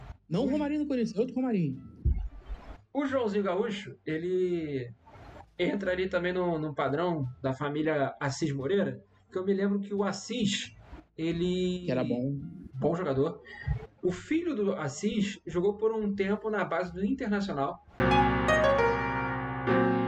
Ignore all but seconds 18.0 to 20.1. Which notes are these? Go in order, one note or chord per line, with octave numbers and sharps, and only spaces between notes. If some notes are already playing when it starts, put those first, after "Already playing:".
Already playing: C2 A#2 F#3 C4
G#5
D#5
C#5
A#4
A#2 F#3 C4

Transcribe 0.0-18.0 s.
Não o Romarinho do Corinthians, outro Romarinho. O Joãozinho Gaúcho, ele entra ali também no, no padrão da família Assis Moreira, que eu me lembro que o Assis, ele. Que era bom. Bom jogador. O filho do Assis jogou por um tempo na base do Internacional.